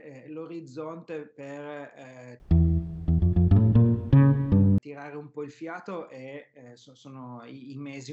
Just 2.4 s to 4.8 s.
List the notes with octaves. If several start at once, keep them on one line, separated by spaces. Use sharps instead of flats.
E2
E2
F2
F2
G2
A2
A#2
C#3
G2